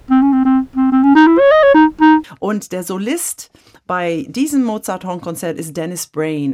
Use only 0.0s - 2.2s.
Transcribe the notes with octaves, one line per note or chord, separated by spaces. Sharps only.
C4
C#4
C4
C4
C4
C4
C#4
D#4
E4
C#5
D#5
C#5
D#4
D#4